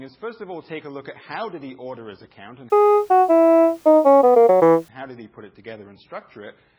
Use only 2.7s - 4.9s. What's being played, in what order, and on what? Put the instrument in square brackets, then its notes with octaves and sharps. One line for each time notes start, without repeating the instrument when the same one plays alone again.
[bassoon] G#4
F#4
E4
D#4
C#4
B3
A#3
F#3
E3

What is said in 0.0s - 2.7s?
is first of all take a look at how did he order his account and